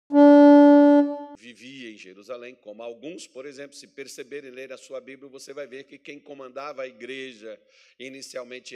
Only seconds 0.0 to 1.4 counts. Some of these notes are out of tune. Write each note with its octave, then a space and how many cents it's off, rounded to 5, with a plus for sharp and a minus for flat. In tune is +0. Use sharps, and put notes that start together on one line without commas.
D4 -25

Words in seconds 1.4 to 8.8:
vivia em Jerusalém, como alguns, por exemplo, se perceberem ler a sua Bíblia, você vai ver que quem comandava a igreja inicialmente